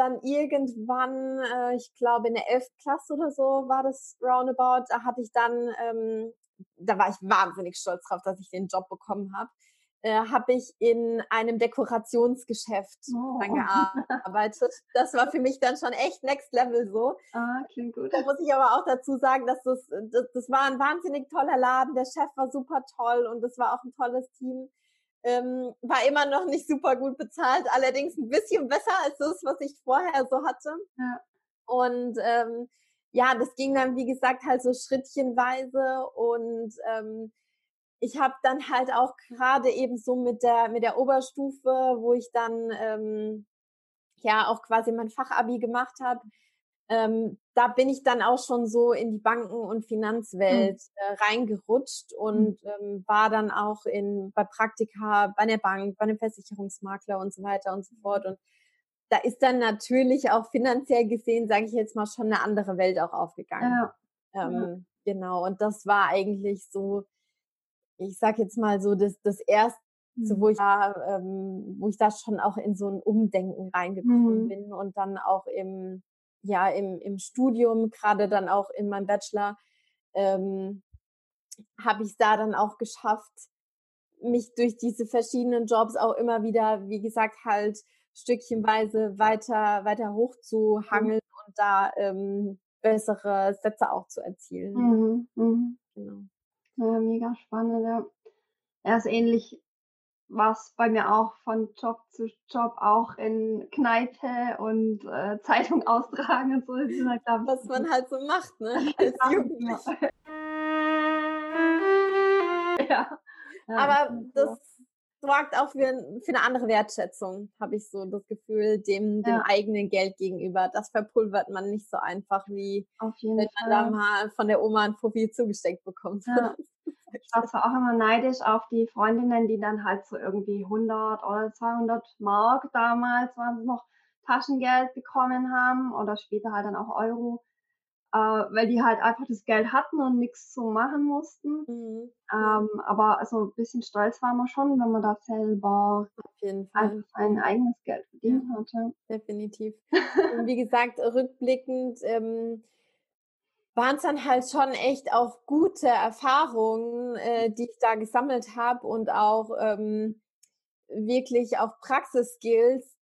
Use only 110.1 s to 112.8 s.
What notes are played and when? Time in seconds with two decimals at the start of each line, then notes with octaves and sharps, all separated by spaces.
110.30 D#4
111.52 E4
111.82 G4
112.12 G4
112.41 F4